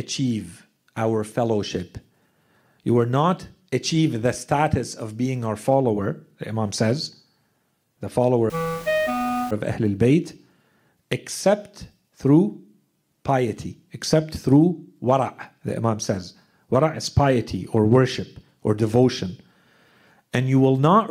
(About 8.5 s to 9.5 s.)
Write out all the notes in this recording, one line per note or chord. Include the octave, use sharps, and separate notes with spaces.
E3
D#5
B3